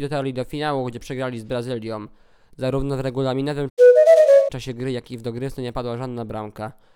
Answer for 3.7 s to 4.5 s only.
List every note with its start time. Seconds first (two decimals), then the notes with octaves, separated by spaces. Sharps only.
3.79 B4
3.95 D#5
4.06 E5
4.16 D#5
4.27 C#5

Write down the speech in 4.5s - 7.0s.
czasie gry, jak i w dogrywce nie padła żadna bramka.